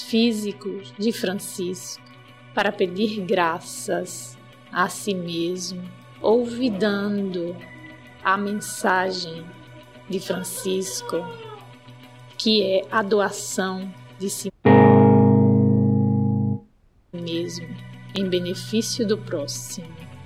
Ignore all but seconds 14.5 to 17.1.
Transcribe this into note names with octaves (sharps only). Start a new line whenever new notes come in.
G#2 C3 G#4 A#4